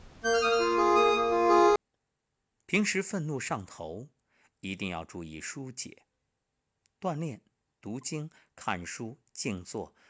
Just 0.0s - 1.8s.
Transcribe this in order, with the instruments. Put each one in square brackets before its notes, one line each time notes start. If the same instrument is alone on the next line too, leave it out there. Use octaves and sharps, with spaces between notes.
[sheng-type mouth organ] A#3 G6
F6
A#3 D#6
F6
F4
G#4
A#3 D#6
A#3
F4
G#4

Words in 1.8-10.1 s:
平时愤怒上头，一定要注意疏解。锻炼、读经、看书、静坐、